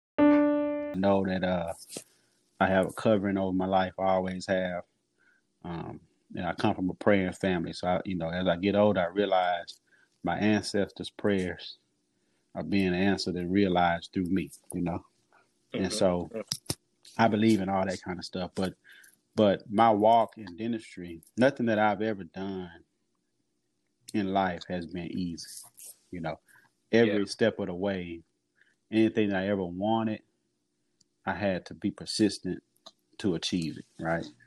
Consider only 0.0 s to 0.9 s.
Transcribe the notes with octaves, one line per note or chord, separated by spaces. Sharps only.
D4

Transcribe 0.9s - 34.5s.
know that uh, I have a covering over my life. I always have. Um, and I come from a praying family. So, I, you know, as I get older, I realize my ancestors' prayers are being answered and realized through me, you know? Mm-hmm. And so I believe in all that kind of stuff. But, but my walk in dentistry, nothing that I've ever done in life has been easy. You know, every yeah. step of the way, anything that I ever wanted, I had to be persistent to achieve it, right?